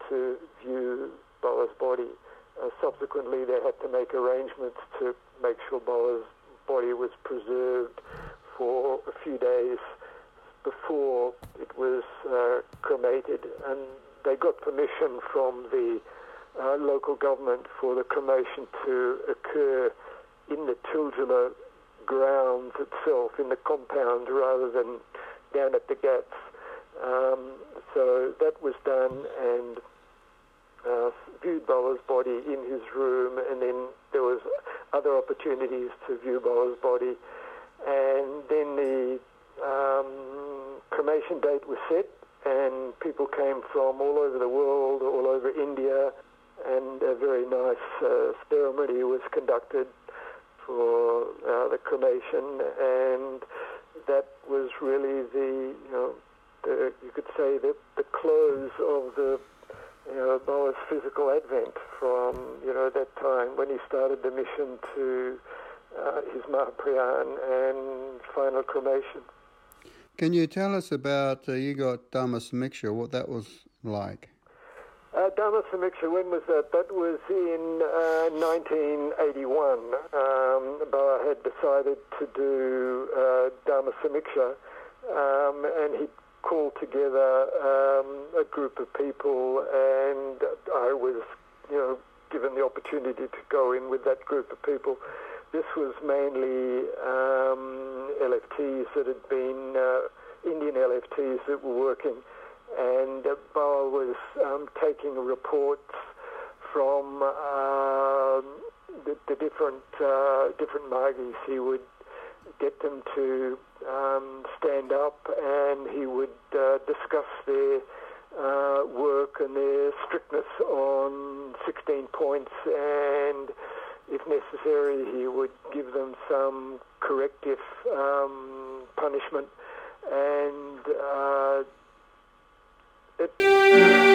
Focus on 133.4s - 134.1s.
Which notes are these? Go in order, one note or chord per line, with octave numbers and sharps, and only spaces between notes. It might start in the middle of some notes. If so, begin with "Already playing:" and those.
Already playing: G4
F#3 A#3 D4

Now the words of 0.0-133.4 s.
to view Baba's body. Uh, subsequently, they had to make arrangements to make sure Baba's body was preserved for a few days before it was uh, cremated. And they got permission from the uh, local government for the cremation to occur in the Tiljala grounds itself, in the compound, rather than down at the ghats. Um, so that was done and uh, viewed Baba's body in his room, and then there was other opportunities to view Baba's body, and then the um, cremation date was set, and people came from all over the world, all over India, and a very nice uh, ceremony was conducted for uh, the cremation, and that was really the, you know, the, you could say the, the close of the you know, Baba's physical advent from, you know, that time when he started the mission to uh, his Mahaprayaan and final cremation. Can you tell us about, uh, you got Dharma Samiksha, what that was like? Uh, Dharma Samiksha, when was that? That was in uh, 1981. Um, Baba had decided to do uh, Dharma Samiksha, um, and he called together um, a group of people, and I was, you know, given the opportunity to go in with that group of people. This was mainly um, LFTs that had been uh, Indian LFTs that were working, and uh, was um, taking reports from uh, the, the, different uh, different Margis. He would get them to um, stand up and he would uh, discuss their uh, work and their strictness on 16 points and if necessary he would give them some corrective um, punishment. And uh, it,